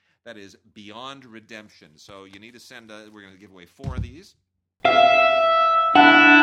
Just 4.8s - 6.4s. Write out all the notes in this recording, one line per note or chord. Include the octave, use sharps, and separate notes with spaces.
E5 F5
D4 E4 F#5